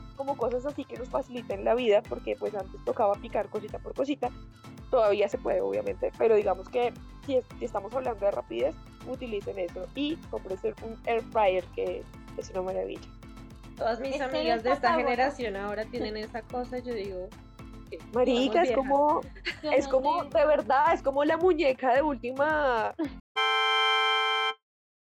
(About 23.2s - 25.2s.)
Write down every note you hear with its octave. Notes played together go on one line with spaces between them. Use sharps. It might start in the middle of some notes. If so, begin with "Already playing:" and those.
A4 G5 C6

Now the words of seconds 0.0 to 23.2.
como cosas así que nos faciliten la vida, porque pues antes tocaba picar cosita por cosita, todavía se puede obviamente, pero digamos que si, es- si estamos hablando de rapidez, utilicen eso y cómprense un air fryer que es una maravilla. Todas mis Es que amigas de esta generación ahora tienen esa cosa. Yo digo, que Marica, es como, es como, de verdad, es como la muñeca de última